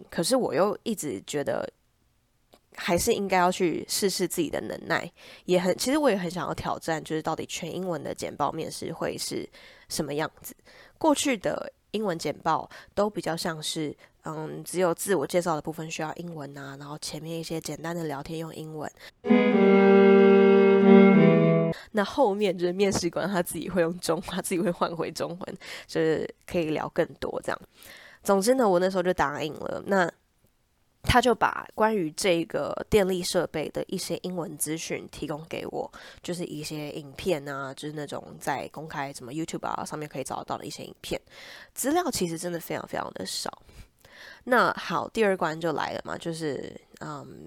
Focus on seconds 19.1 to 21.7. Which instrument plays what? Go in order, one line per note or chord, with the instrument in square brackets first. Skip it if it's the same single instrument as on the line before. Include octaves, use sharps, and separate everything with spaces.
[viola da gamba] G#3 B3
G3 A#3
G3 A#3
E3 G#3